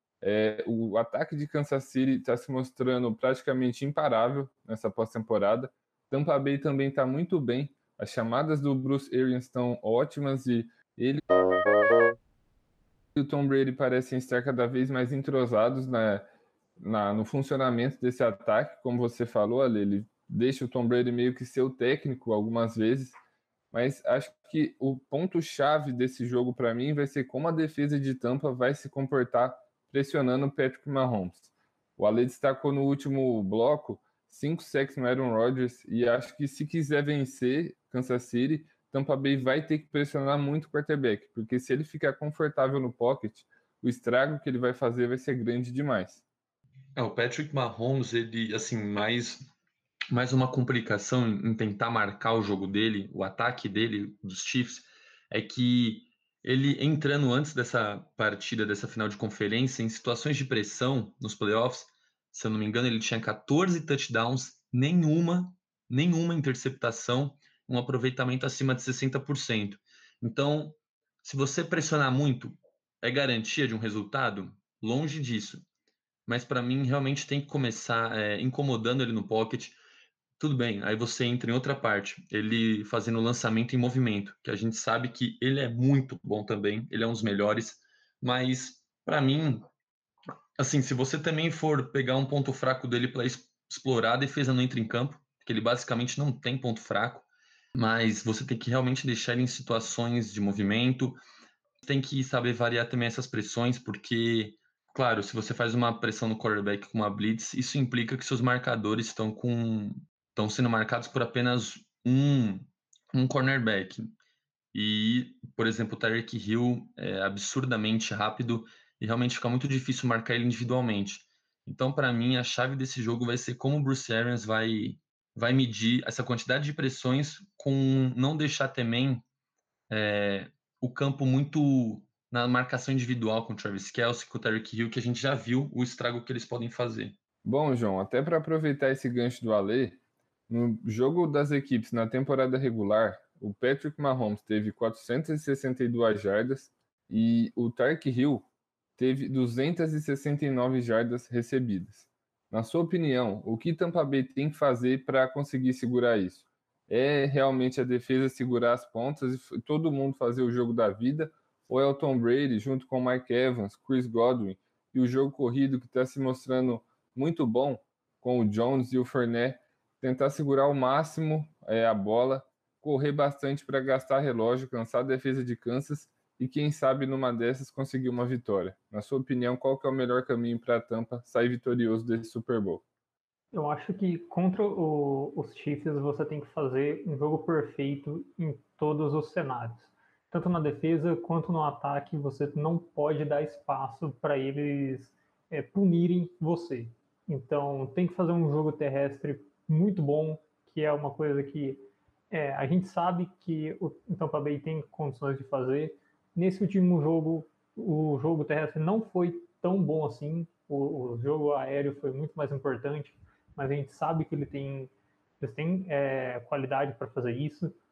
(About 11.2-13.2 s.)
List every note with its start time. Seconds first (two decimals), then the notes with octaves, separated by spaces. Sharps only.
11.30 F#2 D#5
11.51 D#5
11.65 G#2 C#5
11.73 D#5
11.83 C#5
11.90 A#2 D#5
12.00 C#5